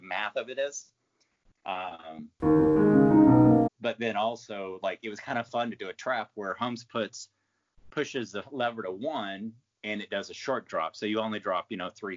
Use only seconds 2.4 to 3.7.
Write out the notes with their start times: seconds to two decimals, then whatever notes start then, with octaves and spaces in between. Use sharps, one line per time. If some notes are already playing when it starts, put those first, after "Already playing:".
2.42 D#2
2.59 D#2
2.76 G#3
2.93 C#3
3.10 D#4
3.27 B1
3.44 A#3